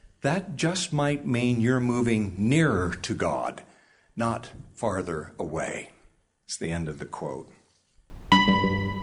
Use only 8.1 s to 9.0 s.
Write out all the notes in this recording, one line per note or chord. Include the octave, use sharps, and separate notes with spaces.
G2 B5
G2
G2